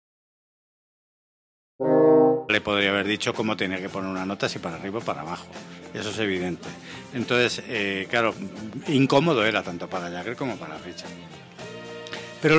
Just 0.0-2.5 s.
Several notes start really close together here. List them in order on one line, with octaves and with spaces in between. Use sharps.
C3 D#3 C4